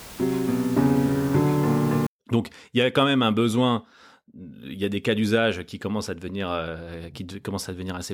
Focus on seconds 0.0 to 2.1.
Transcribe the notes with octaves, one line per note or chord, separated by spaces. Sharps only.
C3 F#3
B2
E2 C#3
B2
D3 F#3
A#2
A#2